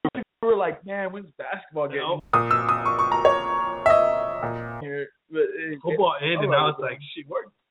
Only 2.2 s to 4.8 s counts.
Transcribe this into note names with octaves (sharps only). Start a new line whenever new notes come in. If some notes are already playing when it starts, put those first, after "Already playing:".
A#2 D#6
E6
D#6
C#6
C#6
A#5
C#5
E5
D#5
A#2